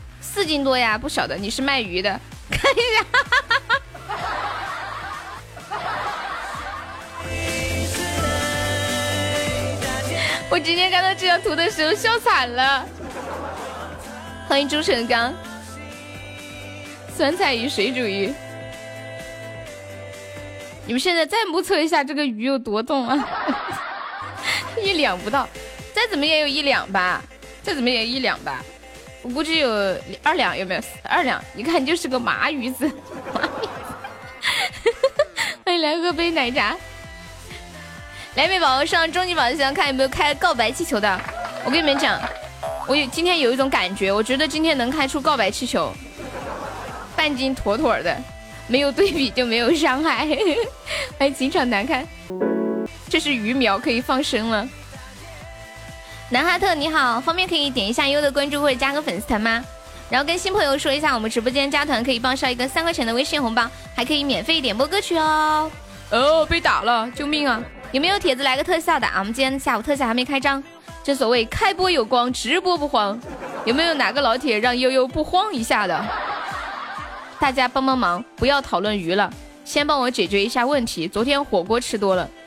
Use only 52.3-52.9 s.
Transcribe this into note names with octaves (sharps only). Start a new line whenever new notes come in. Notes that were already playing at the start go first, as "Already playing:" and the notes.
Already playing: F#3
A3 C#4 E4 B4
F#3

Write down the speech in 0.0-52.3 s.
四斤多呀，不小的。你是卖鱼的？看一下。我今天看到这张图的时候笑惨了。欢迎朱成刚，酸菜鱼、水煮鱼。你们现在再目测一下这个鱼有多重啊？一两不到，再怎么也有一两吧，再怎么也一两吧，我估计有二两，有没有？二两，一看就是个麻鱼子。欢迎来喝杯奶茶。来，美宝宝上终极宝箱，看有没有开告白气球的。我跟你们讲，我有今天有一种感觉，我觉得今天能开出告白气球，半斤妥妥的。没有对比就没有伤害。欢迎情场难看，